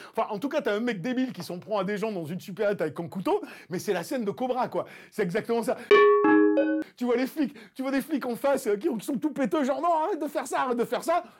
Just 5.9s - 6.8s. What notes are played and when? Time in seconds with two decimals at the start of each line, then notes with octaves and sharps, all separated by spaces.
5.91 G#4
6.24 D#4
6.57 C#5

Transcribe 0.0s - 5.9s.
Enfin, en tout cas, t'as un mec débile qui s'en prend à des gens dans une supérette avec un couteau, mais c'est la scène de Cobra quoi. C'est exactement ça.